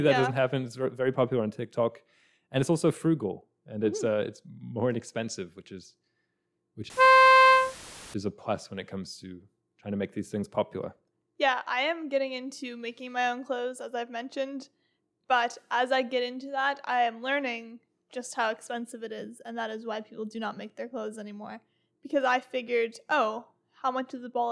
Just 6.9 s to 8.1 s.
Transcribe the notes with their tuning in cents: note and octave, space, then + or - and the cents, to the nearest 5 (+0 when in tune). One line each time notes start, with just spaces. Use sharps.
C5 +0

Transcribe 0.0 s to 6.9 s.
that Yeah. doesn't happen. It's very popular on TikTok, and it's also frugal and it's Mm. uh, it's more inexpensive, which is which